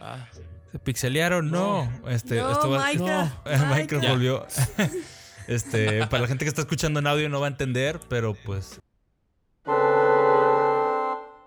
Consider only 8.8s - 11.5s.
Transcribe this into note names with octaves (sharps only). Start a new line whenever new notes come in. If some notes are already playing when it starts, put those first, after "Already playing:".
C#3 C4 D4 G#4 A4 B4 C6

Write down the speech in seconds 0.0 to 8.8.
Ah, Se pixelearon, no. Este, no, esto va- Maika, Minecraft volvió. Este, para la gente que está escuchando en audio no va a entender, pero pues,